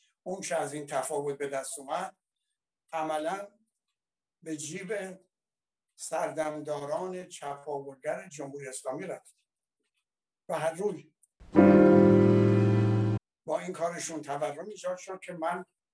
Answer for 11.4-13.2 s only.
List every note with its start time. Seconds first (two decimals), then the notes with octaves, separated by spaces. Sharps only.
11.55 G2 D#3 G3 C4 F4
11.93 A2